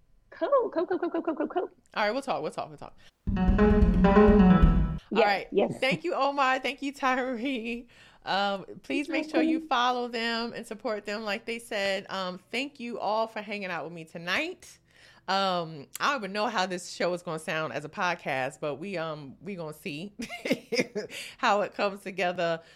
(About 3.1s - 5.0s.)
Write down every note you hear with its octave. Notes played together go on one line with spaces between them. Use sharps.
G3
F#3
G3
G#3
G3
F3
F#3
G3
G#3
G3
F#3
E3
D#3